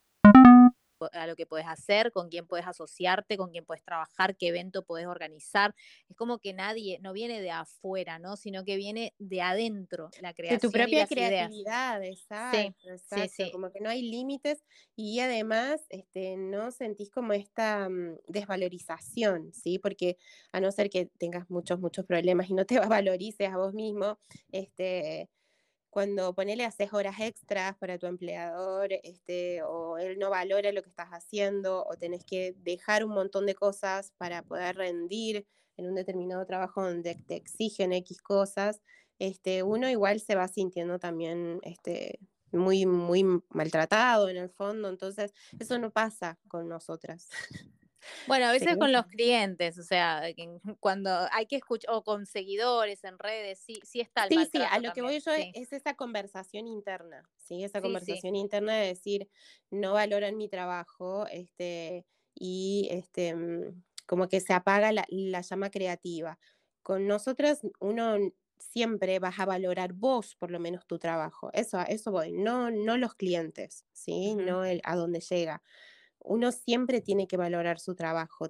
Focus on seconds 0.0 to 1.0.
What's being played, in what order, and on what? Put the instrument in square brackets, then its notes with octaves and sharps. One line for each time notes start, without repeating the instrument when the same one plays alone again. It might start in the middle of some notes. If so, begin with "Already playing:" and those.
[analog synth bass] G#3
C4
B3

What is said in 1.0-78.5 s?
a lo que puedes hacer, con quién puedes asociarte, con quién puedes trabajar, qué evento puedes organizar. Es como que nadie, no viene de afuera, ¿no? Sino que viene de adentro, la creación. De tu propia creatividad, exacto, sí, Como que no hay límites y además este, no sentís como esta mm, desvalorización, ¿sí? Porque a no ser que tengas muchos, muchos problemas y no te valorices a vos mismo, este cuando ponele haces horas extras para tu empleador, este, o él no valora lo que estás haciendo, o tenés que dejar un montón de cosas para poder rendir en un determinado trabajo donde te exigen X cosas, este, uno igual se va sintiendo también este, muy, muy maltratado en el fondo, entonces eso no pasa con nosotras. Bueno, a veces con los clientes, o sea, cuando hay que escuchar, o con seguidores en redes, sí, sí está el Sí, sí, a lo que voy yo es esa conversación interna, ¿sí? Esa conversación interna de decir, no valoran mi trabajo, este, y este, mm, como que se apaga la, llama creativa. Con nosotras, uno siempre vas a valorar vos, por lo menos, tu trabajo. Eso, eso voy, no, no los clientes, ¿sí? No el, a dónde llega uno siempre tiene que valorar su trabajo,